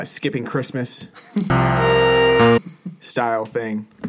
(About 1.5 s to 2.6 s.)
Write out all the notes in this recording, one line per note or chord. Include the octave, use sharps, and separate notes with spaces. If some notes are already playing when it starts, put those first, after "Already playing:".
Already playing: C2 C3 F3
A#4
A#2 A#3